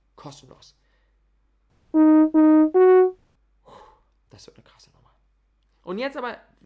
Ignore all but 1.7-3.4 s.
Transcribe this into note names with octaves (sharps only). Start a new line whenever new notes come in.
D#4
D#4
F#4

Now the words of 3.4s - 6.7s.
Das wird eine krasse Nummer. Und jetzt aber,